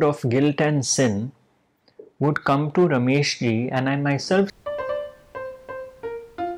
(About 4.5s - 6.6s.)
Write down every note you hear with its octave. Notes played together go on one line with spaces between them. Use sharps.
D5
C5
D5
C5
C5
A#4
F4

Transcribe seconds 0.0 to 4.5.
of guilt and sin would come to Rameshji and I myself